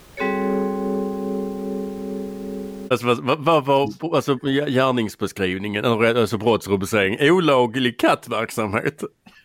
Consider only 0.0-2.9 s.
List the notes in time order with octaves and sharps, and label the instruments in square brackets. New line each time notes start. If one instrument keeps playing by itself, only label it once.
[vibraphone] G3 C4 F#4 G#4 A4 C#5